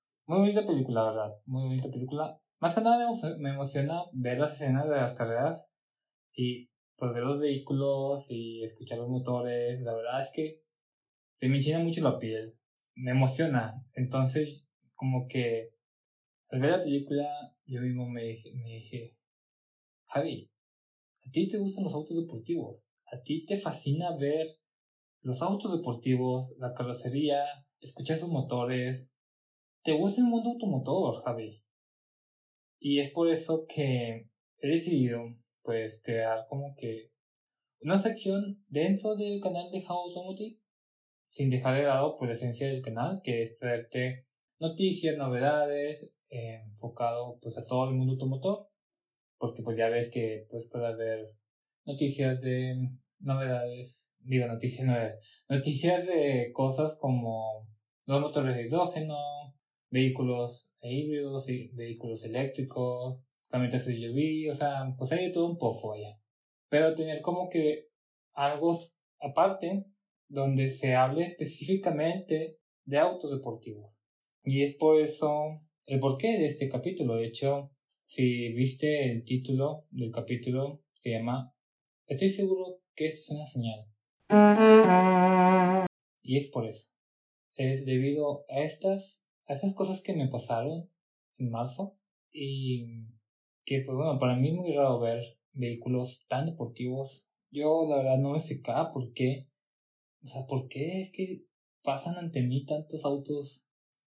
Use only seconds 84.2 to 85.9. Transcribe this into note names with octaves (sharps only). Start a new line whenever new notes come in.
G#3
A3
F#3